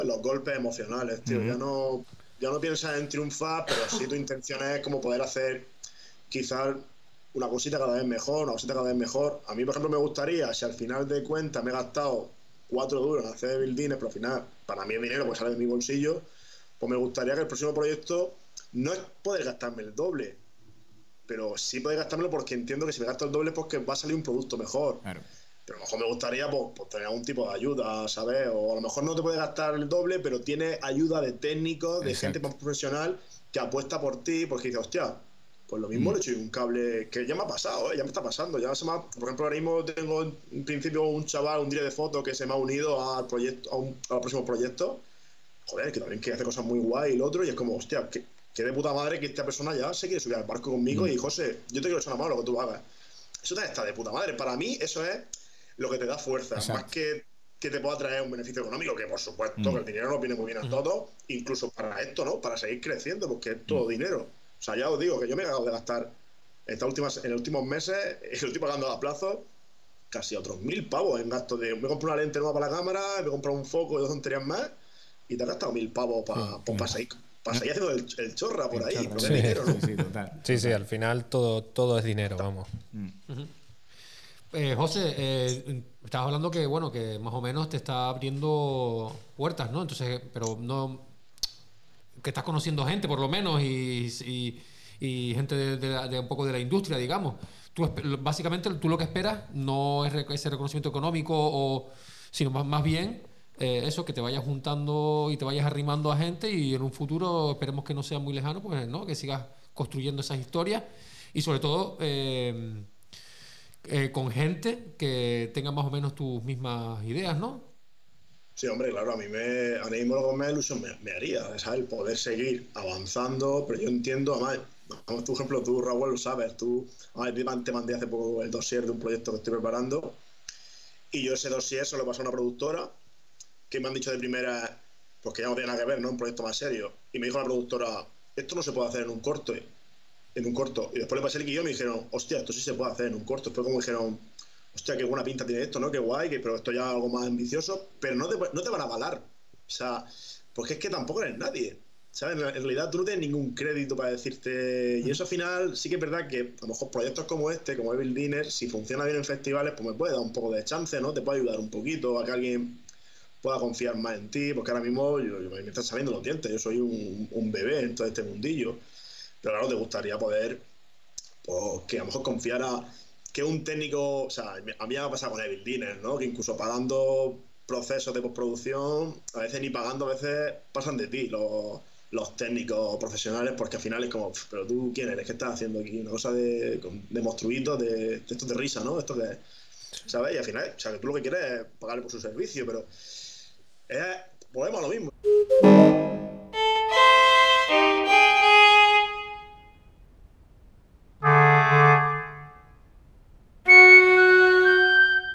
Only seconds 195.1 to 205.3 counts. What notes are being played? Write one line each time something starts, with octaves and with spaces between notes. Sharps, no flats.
G#4
C5
G#1 G3 G#4
D#5
A4
C5 E5
D#4 G4
G#4 G5
G#4
D3 A3 G#4 D6
D3
F#4 C#7
F#6
G6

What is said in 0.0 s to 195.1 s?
Los golpes emocionales, tío. Ya no ya no piensas en triunfar, pero sí tu intención es como poder hacer quizás una cosita cada vez mejor, una cosita cada vez mejor. A mí, por ejemplo, me gustaría, si al final de cuentas me he gastado cuatro duros en hacer buildings, pero al final para mí es dinero porque sale de mi bolsillo, pues me gustaría que el próximo proyecto no es poder gastarme el doble, pero sí poder gastármelo porque entiendo que si me gasto el doble, pues que va a salir un producto mejor. Claro. Pero a lo mejor me gustaría pues, pues, tener algún tipo de ayuda, ¿sabes? O a lo mejor no te puede gastar el doble, pero tiene ayuda de técnicos, de gente más profesional que apuesta por ti, porque dice, hostia, pues lo mismo mm. le echo un cable que ya me ha pasado, ¿eh? ya me está pasando. Ya se me por ejemplo, ahora mismo tengo en principio un chaval, un día de foto que se me ha unido al proyecto, a un, al próximo proyecto. Joder, que también que hace cosas muy guay y el otro, y es como, hostia, que, de puta madre que esta persona ya se quiere subir al barco conmigo mm. y José, yo te quiero echar una mano lo que tú hagas. Eso también está de puta madre. Para mí, eso es lo que te da fuerza, más que que te pueda traer un beneficio económico, que por supuesto que el dinero no viene muy bien a todos, incluso para esto, ¿no? Para seguir creciendo, porque es todo dinero. O sea, ya os digo que yo me he acabado de gastar estas últimas, en los últimos meses, lo estoy pagando a plazo, casi otros mil pavos en gasto de. Me compro una lente nueva para la cámara, me compro un foco y dos tonterías más, y te has gastado mil pavos para pues, seguir, haciendo el, chorra por ahí. Sí, dinero, ¿no? sí, sí, sí, al final todo, todo es dinero, vamos. Mm. Eh, José, eh, estabas hablando que bueno que más o menos te está abriendo puertas, ¿no? Entonces, pero no que estás conociendo gente por lo menos y, gente de, un poco de la industria, digamos. Tú, básicamente tú lo que esperas no es ese reconocimiento económico, o, sino más, más bien eh, eso, que te vayas juntando y te vayas arrimando a gente y en un futuro esperemos que no sea muy lejano, pues no, que sigas construyendo esas historias y sobre todo... Eh, eh, con gente que tenga más o menos tus mismas ideas, ¿no? Sí, hombre, claro, a mí me, a mí que me ilusión me, haría, ¿sabes? El poder seguir avanzando, pero yo entiendo, además, como tu ejemplo, tú, Raúl, lo sabes, tú, te mandé hace poco el dossier de un proyecto que estoy preparando, y yo ese dossier se lo pasé a una productora, que me han dicho de primera, pues que ya no tiene nada que ver, ¿no? Un proyecto más serio, y me dijo la productora, esto no se puede hacer en un corto, en un corto. Y después le pasé el guion y me dijeron, hostia, esto sí se puede hacer en un corto. Fue como dijeron, hostia, qué buena pinta tiene esto, ¿no? Qué guay, que, pero esto ya es algo más ambicioso. Pero no te, no te van a avalar. O sea, porque es que tampoco eres nadie. ¿Sabes? En realidad tú no tienes ningún crédito para decirte. Y eso al final sí que es verdad que a lo mejor proyectos como este, como Evil Dinner, si funciona bien en festivales, pues me puede dar un poco de chance, ¿no? Te puede ayudar un poquito a que alguien pueda confiar más en ti, porque ahora mismo yo, me están saliendo los dientes, yo soy un, un bebé en todo este mundillo. Pero claro, te gustaría poder, pues, que a lo mejor confiara que un técnico, o sea, a mí me ha pasado con Evil Dinner, ¿no? Que incluso pagando procesos de postproducción, a veces ni pagando, a veces pasan de ti los, los técnicos profesionales, porque al final es como, pero tú quién eres, ¿qué estás haciendo aquí? Una cosa de, de monstruitos, de, de esto de risa, ¿no? Esto que, ¿sabes? Y al final, o sea, que tú lo que quieres es pagarle por su servicio, pero es volvemos a lo mismo.